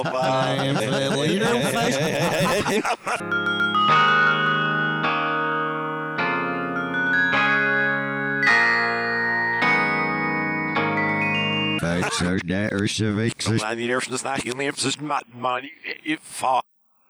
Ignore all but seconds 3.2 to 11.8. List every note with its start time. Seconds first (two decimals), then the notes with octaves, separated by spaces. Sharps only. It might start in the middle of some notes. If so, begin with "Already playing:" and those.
Already playing: G#2 F3 G#3
3.32 F6
3.46 F6
3.60 F6
3.75 D#6
3.88 D#2 D#3 G#3 D#4 F#4 D#6
4.08 F#6
4.27 F6
4.46 D#6
5.04 D#3 A#3 C#4
6.18 F2 C#3 F3 A#3 F4
6.76 F6
6.94 F#6
7.07 F#6
7.13 G#6
7.33 C#3 G#3 C#4 G#4
8.43 B6
8.47 A#2 F3 A#3 F4 G#4 A#6
9.62 F#2 D#3 G#3 B3 D#4 C#7
10.76 G#2 D#3 A#3 C#4
10.97 B6
11.09 C#7
11.22 D#7
11.35 F7
11.53 F7